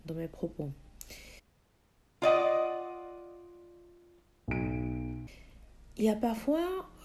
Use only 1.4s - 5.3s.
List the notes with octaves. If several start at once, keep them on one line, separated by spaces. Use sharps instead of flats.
F4 D5 D#5 F#5
B1 D7